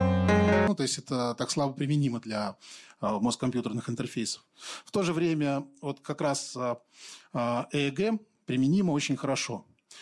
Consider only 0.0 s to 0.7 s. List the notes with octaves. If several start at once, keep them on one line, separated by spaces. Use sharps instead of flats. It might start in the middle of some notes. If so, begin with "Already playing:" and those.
Already playing: F#2 C4
G#3
G#3
F#3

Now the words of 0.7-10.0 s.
Ну, то есть, это так слабо применимо для мозг-компьютерных интерфейсов. В то же время, вот как раз ЭЭГ применимо очень хорошо–